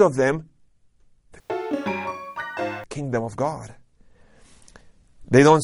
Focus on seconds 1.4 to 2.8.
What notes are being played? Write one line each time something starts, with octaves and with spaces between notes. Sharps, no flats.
F4 F#4 A4
C#4 D4
F#2 G3 C#5 G#5 A#5 D7
C#5 C#6
A#5 D6 F#6 A#6
G#2 F4 C5 A5